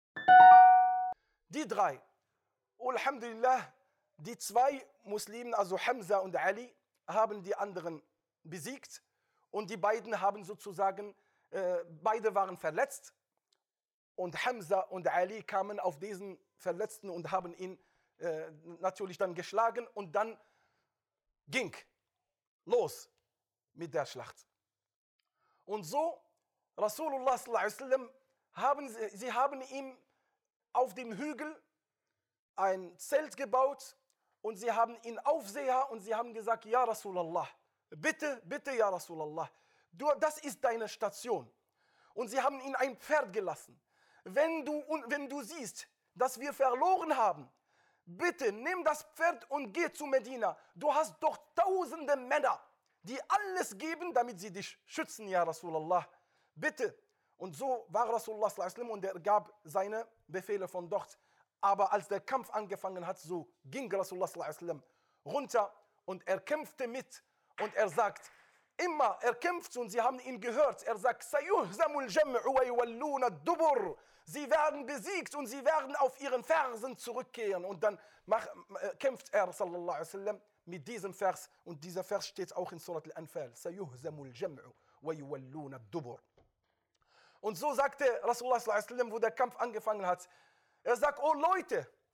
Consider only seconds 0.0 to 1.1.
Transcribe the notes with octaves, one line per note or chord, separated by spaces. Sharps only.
A6
F#5
A#5
D6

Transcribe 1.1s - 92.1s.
Die drei Alhamdulillah, die zwei Muslimen, also Hamza und Ali, haben die anderen besiegt und die beiden haben sozusagen, äh, beide waren verletzt und Hamza und Ali kamen auf diesen Verletzten und haben ihn äh, natürlich dann geschlagen und dann ging los mit der Schlacht. Und so, Rasulullah sallam, haben sie, sie haben ihm auf dem Hügel ein Zelt gebaut und sie haben ihn Aufseher und sie haben gesagt, ja Rasulallah, bitte, bitte ja Rasulallah, du, das ist deine Station. Und sie haben ihn ein Pferd gelassen. Wenn du, wenn du siehst, dass wir verloren haben, bitte nimm das Pferd und geh zu Medina. Du hast doch tausende Männer, die alles geben, damit sie dich schützen, ja Rasulallah. Bitte. Und so war Rasulullah und er gab seine Befehle von dort. Aber als der Kampf angefangen hat, so ging Rasulullah runter und er kämpfte mit und er sagt, immer er kämpft und sie haben ihn gehört. Er sagt, Sie werden besiegt und sie werden auf ihren Fersen zurückkehren. Und dann äh, kämpft er sallallahu alaihi wasallam mit diesem Vers und dieser Vers steht auch in Surat al-Anfal. Und so sagte Rasulullah sallam, wo der Kampf angefangen hat, er sagt, oh Leute,